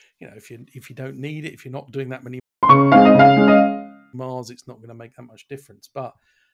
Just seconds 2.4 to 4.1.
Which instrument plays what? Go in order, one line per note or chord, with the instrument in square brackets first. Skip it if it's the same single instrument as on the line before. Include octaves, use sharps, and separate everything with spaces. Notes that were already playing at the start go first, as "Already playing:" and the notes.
[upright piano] C6
C#3 C#6
G#3 C4 D#4 F5
D#5
C#3 F5
G#3 C#4
D#5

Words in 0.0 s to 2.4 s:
you know, if you if you don't need it, if you're not doing that many